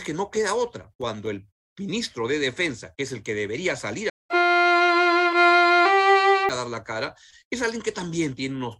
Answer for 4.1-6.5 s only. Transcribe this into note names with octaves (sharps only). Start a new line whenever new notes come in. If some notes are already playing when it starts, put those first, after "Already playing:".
F4
F4
G4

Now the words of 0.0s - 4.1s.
que no queda otra. Cuando el ministro de Defensa, que es el que debería salir